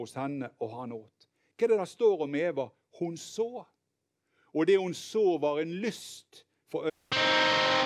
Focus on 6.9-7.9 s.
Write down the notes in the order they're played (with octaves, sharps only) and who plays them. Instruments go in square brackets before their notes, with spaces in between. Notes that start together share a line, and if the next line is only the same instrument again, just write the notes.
[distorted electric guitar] C4 D#4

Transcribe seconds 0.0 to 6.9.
hos henne, og han åt. Hva er det der står om Eva? Hun så. Og det hun så, var en lyst for